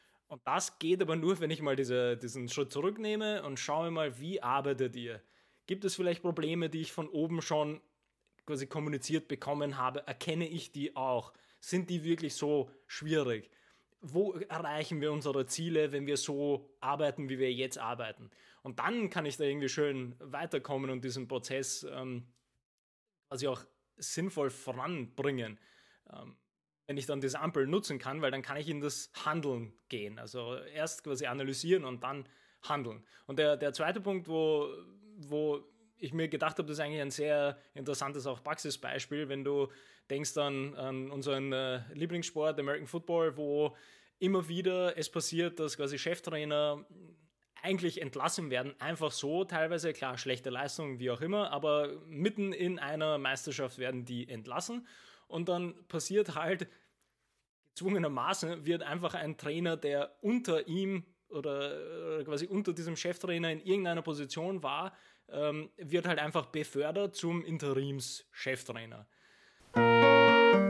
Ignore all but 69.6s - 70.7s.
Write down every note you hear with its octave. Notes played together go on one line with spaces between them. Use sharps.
A#2 A#4
C#4
A#3
G3